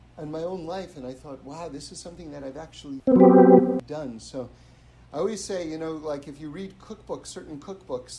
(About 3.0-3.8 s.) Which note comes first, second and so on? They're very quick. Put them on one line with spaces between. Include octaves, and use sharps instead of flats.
C4 B3 F#3 G4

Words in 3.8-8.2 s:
done. So I always say, you know, like if you read cookbooks, certain cookbooks,